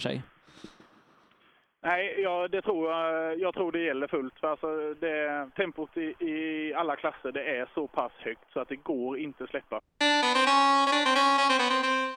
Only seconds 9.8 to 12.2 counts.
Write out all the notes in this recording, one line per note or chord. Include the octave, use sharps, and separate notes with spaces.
D4
B3
C4
C#4
C#4
D4
C4
C#4
C#4
C4
B3
C4
C4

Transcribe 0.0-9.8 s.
sig? Nej, ja, det tror jag, jag tror det gäller fullt. För alltså det, tempot i, i, alla klasser det är så pass högt så att det går inte släppa